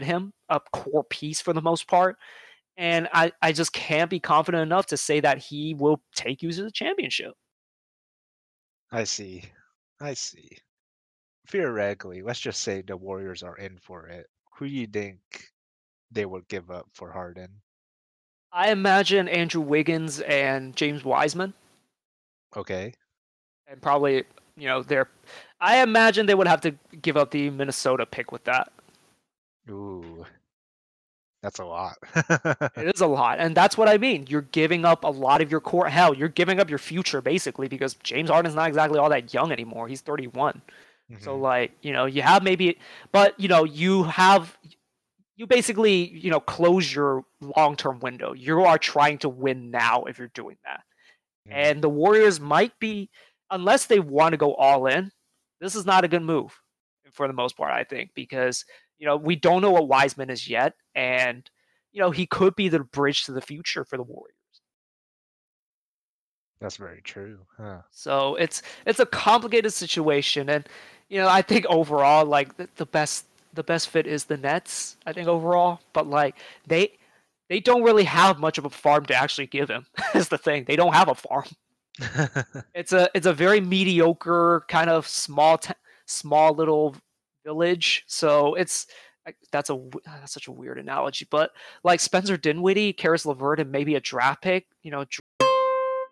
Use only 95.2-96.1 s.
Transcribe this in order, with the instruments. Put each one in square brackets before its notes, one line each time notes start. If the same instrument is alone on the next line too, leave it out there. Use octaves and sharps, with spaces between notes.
[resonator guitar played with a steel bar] C5